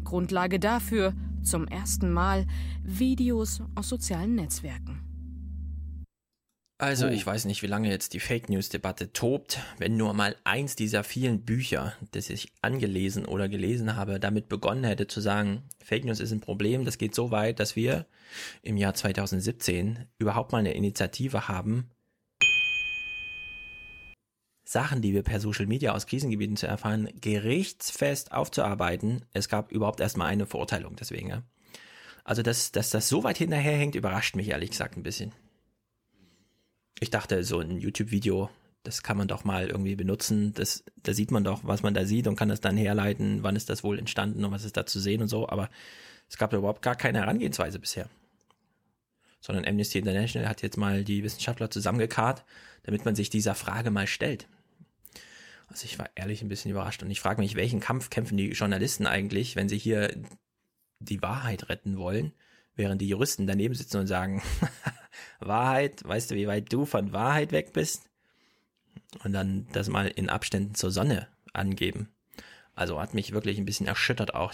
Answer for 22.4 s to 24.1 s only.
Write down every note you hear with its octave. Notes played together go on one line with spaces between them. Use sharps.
D#7 G7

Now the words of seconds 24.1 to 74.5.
Sachen, die wir per Social Media aus Krisengebieten zu erfahren, gerichtsfest aufzuarbeiten. Es gab überhaupt erstmal eine Verurteilung deswegen. Ja. Also, dass, dass das so weit hinterherhängt, überrascht mich ehrlich gesagt ein bisschen. Ich dachte, so ein YouTube-Video, das kann man doch mal irgendwie benutzen. Das, da sieht man doch, was man da sieht und kann das dann herleiten, wann ist das wohl entstanden und was ist da zu sehen und so. Aber es gab da überhaupt gar keine Herangehensweise bisher. Sondern Amnesty International hat jetzt mal die Wissenschaftler zusammengekarrt, damit man sich dieser Frage mal stellt. Also ich war ehrlich ein bisschen überrascht und ich frage mich, welchen Kampf kämpfen die Journalisten eigentlich, wenn sie hier die Wahrheit retten wollen, während die Juristen daneben sitzen und sagen, Wahrheit, weißt du, wie weit du von Wahrheit weg bist? Und dann das mal in Abständen zur Sonne angeben. Also hat mich wirklich ein bisschen erschüttert auch.